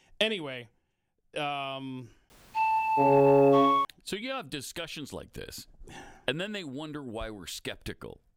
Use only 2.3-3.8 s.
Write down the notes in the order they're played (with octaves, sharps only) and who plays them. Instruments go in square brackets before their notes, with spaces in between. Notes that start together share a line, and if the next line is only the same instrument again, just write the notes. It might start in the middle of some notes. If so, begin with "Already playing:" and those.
[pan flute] A5
[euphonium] C#3
[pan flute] C#6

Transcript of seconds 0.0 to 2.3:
Anyway, um,